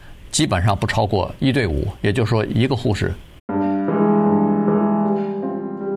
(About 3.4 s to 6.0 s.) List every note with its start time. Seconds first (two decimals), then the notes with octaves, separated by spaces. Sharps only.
3.49 G2
3.88 E3 G#3
4.26 G2
4.65 E3 G#3
5.04 G3
5.42 C4 F4
5.81 G3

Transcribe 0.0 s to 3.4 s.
基本上不超过一对五，也就是说一个护士。